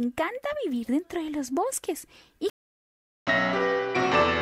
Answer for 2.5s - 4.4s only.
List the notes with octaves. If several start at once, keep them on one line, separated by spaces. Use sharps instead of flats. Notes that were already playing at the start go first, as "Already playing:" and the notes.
B1 C#4 E5 A#6
G4 B4
A#1 C3 F#4 D7
E2 A4 D5 E7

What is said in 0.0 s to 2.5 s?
encanta vivir dentro de los bosques y